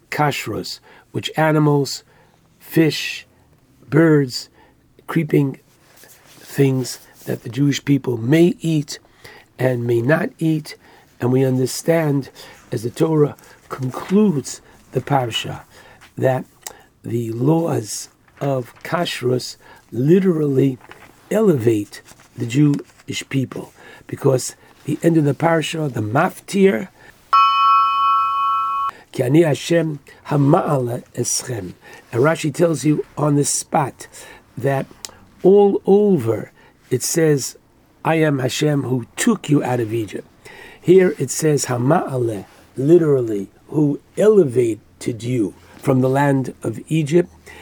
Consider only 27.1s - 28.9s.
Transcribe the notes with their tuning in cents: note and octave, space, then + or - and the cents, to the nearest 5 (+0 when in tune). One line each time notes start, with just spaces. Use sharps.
C#6 +0 E6 +10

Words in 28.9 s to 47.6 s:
ki ani Hashem hama'ala eschem. And Rashi tells you on the spot that all over it says, I am Hashem who took you out of Egypt. Here it says hama'ale, literally, who elevated you from the land of Egypt.